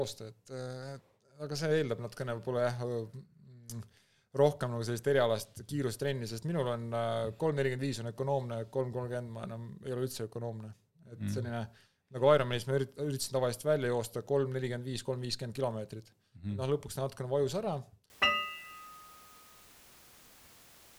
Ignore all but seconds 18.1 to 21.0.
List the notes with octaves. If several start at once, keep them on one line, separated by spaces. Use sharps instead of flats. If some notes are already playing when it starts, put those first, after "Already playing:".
D#6 B6 E7 F7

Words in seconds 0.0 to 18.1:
joosta, et, et aga see eeldab natukene võib-olla jah, rohkem nagu sellist erialast kiirustrenni, sest minul on äh, kolm nelikümmend viis on ökonoomne, kolm kolmkümmend ma enam ei ole üldse ökonoomne. et mm. selline nagu Ironmanis ma ürit-, üritasin tavaliselt välja joosta kolm nelikümmend viis, kolm viiskümmend kilomeetrit mm noh, lõpuks ta natukene vajus ära,